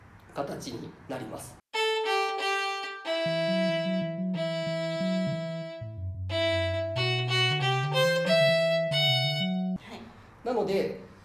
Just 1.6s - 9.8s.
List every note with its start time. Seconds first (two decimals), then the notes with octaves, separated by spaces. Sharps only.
1.74 A4
2.06 G4
2.39 G4
3.04 E4
3.26 E3
3.48 F#3
3.69 E3
3.85 F#3
4.02 E3
4.18 F#3
4.35 E3 E4
4.67 E3
5.00 F#3
5.27 D3
5.32 E3
5.81 A2
5.97 F#2
6.14 F#2
6.30 G2 E4
6.52 F#2
6.74 G2
6.95 B2 F#4
7.29 F#4
7.51 D3
7.61 C3 G4
7.83 D3
7.93 C5
8.04 E3
8.26 F#3 E5
8.33 E3
8.40 D3
8.48 E3
8.91 D3 F#5
9.08 C3
9.24 D3
9.40 F#3